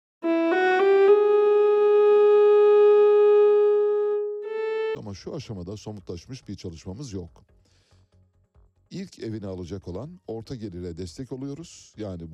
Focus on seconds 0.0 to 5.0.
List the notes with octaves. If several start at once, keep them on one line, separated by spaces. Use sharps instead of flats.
E4
F#4
G4
G#4
A4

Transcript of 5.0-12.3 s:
ama şu aşamada somutlaşmış bir çalışmamız yok. İlk evini alacak olan orta gelire destek oluyoruz. Yani